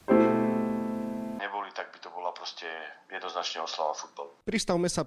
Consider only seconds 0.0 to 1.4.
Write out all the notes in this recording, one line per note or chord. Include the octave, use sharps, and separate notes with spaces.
B2 A3 E4 G4 C5